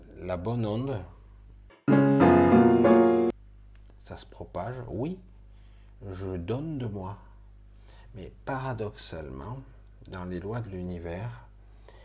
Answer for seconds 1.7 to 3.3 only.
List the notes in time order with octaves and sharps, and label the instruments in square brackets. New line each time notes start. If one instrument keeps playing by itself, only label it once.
[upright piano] C#3 G#3 C#4
F#2 F3 B3 F4 G#4
B2 F#3 A#3 F4
F#3 A#3 F4 G#4 C#5